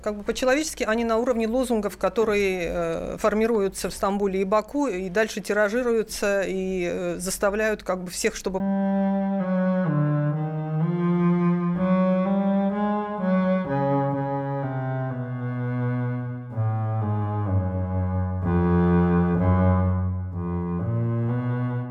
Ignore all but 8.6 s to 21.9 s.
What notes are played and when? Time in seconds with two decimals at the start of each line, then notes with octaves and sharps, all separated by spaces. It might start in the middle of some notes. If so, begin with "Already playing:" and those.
Already playing: G3
9.40 F#3
9.87 D3
10.35 D#3
10.83 F3
11.77 F#3
12.25 G3
12.72 G#3
13.21 F#3
13.68 C#3
14.15 C#3
14.63 C3
15.10 B2
16.53 A2
17.01 G#2
17.48 F#2
18.43 F2
19.38 F#2
20.34 F2
20.81 A#2
21.28 B2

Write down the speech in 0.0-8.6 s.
как бы по-человечески, а не на уровне лозунгов, которые формируются в Стамбуле и Баку, и дальше тиражируются и э, заставляют как бы всех, чтобы